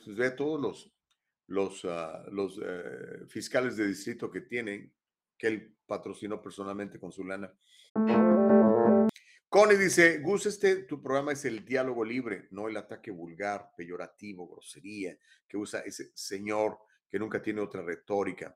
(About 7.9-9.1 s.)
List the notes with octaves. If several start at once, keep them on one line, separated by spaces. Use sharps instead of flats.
A3
A#2 A3
F3
A3
G3
G3 A3
A2 A3
A#2
G3 A3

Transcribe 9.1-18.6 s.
Connie dice, Gus, este tu programa es el diálogo libre, no el ataque vulgar, peyorativo, grosería que usa ese señor que nunca tiene otra retórica.